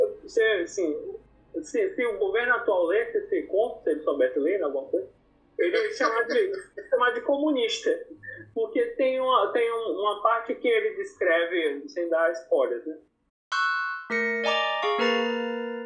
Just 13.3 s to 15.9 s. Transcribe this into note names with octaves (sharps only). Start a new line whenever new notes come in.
C6 C#6 E6 F#6 G6
A3 A#4 A#6 C#7
D5 D#5 G#5 A#5 D6
G#4 F5 C#6
A#3 A#4 B4 A#5 A6 C7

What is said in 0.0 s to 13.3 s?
se, assim, se, se o governo atual lesse esse conto, se ele soubesse ler alguma coisa, ele ia chamar de, chamar de comunista. Porque tem uma, tem uma parte que ele descreve, sem dar spoilers, né?